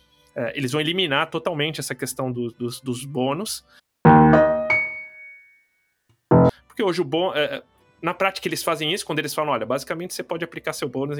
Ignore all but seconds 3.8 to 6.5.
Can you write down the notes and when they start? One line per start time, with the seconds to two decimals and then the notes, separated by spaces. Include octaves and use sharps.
4.05 D#2
4.33 D#5
4.70 C#7
6.31 F1